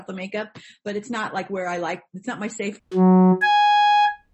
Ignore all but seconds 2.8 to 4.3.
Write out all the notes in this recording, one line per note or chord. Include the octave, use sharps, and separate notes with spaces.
F#3
G#5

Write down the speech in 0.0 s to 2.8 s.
off the makeup, but it's not like where I like, it's not my safe